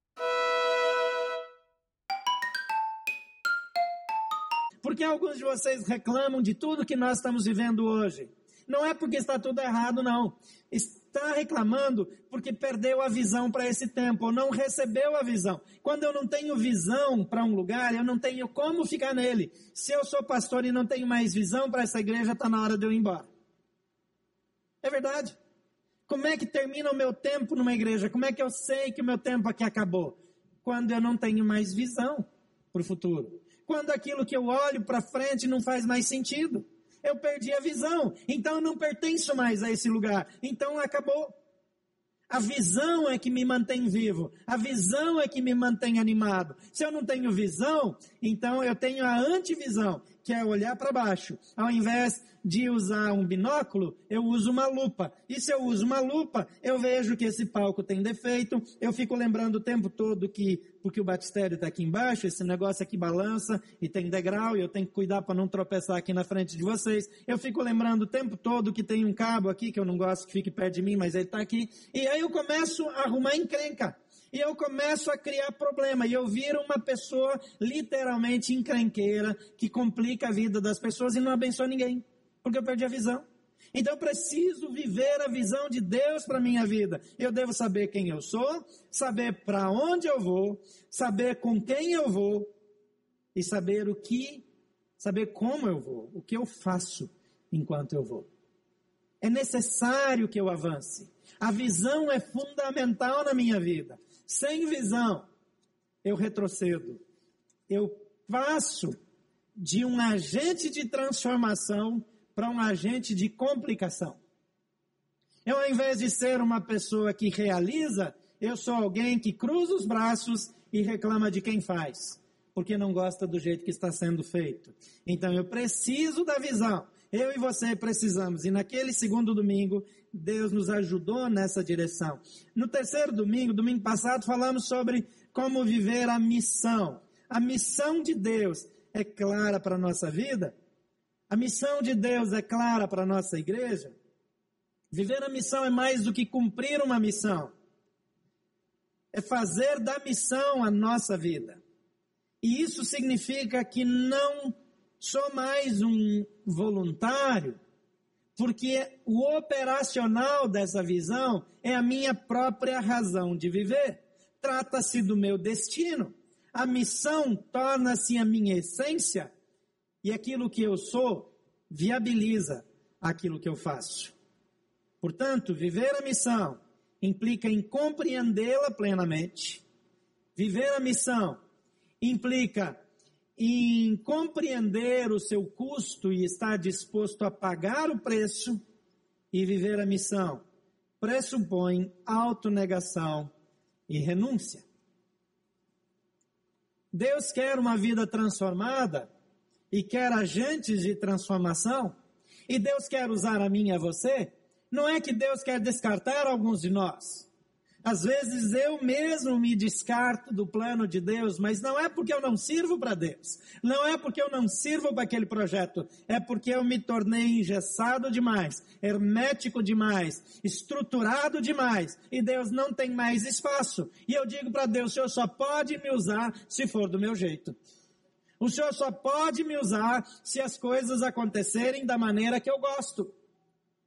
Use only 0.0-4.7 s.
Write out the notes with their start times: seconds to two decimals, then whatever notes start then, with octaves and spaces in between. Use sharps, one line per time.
0.19 B4 E5
2.10 G5
2.27 B5
2.42 A#6
2.55 G6
2.69 A5
3.07 D#7
3.45 F6
3.76 F5
4.09 A5
4.31 D#6
4.51 A#5